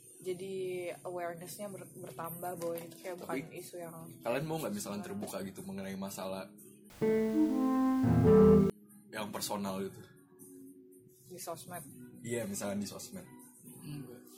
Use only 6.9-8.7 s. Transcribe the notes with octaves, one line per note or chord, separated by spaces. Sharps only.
A3
D#4
C4
E2 A#2
E2 G3 A4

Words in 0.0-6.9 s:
jadi awarenessnya ber- bertambah bahwa itu kayak bukan Tapi- isu yang kalian mau nggak misalkan terbuka gitu mengenai masalah